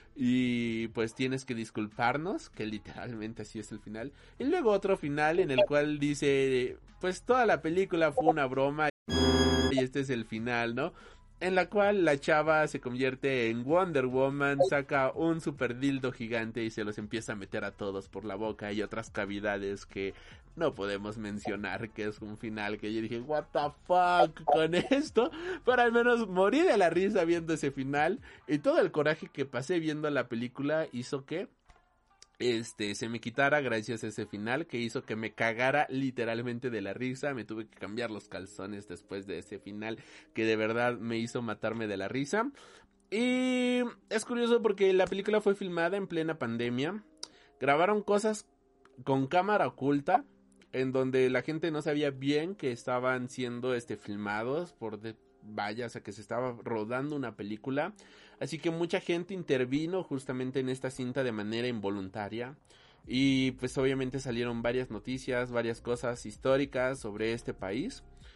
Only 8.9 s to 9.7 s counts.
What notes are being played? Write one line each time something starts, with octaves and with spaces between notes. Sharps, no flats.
E2 C3 G#6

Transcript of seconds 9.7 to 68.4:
y este es el final, ¿no? En la cual la chava se convierte en Wonder Woman, saca un super dildo gigante y se los empieza a meter a todos por la boca. Y otras cavidades que no podemos mencionar, que es un final que yo dije, what the fuck con esto, pero al menos morí de la risa viendo ese final y todo el coraje que pasé viendo la película hizo que este se me quitara gracias a ese final que hizo que me cagara literalmente de la risa, me tuve que cambiar los calzones después de ese final que de verdad me hizo matarme de la risa. Y es curioso porque la película fue filmada en plena pandemia. Grabaron cosas con cámara oculta en donde la gente no sabía bien que estaban siendo este filmados por de, vaya, o sea que se estaba rodando una película. Así que mucha gente intervino justamente en esta cinta de manera involuntaria. Y pues obviamente salieron varias noticias, varias cosas históricas sobre este país.